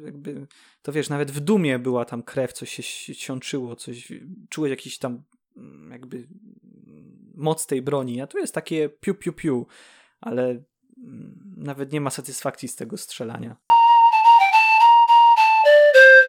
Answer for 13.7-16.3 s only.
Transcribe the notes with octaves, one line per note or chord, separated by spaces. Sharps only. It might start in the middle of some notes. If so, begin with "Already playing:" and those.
Already playing: A#5
A5
A#5
G5
A5
A#5
A#5
A5
D5
C5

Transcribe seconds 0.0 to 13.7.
Jakby, to wiesz, nawet w dumie była tam krew, coś się siączyło, coś, czułeś jakiś tam mm, jakby moc tej broni, a tu jest takie piu piu piu, ale mm, nawet nie ma satysfakcji z tego strzelania.